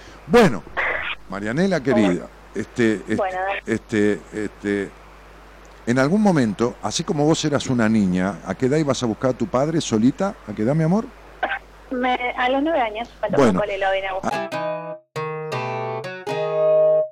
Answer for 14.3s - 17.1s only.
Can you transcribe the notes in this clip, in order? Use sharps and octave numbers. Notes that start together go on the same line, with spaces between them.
G3 D4 E4 G#5
E3 D#4
D#3
B2 A3 G4
F#3
D#3 D#4 G#4